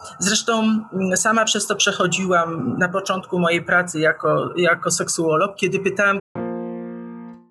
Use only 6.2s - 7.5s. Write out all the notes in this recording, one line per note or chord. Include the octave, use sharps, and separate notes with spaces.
F3 A#3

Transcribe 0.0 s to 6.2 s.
Zresztą mm, sama przez to przechodziłam na początku mojej pracy jako, jako seksuolog, kiedy pytałam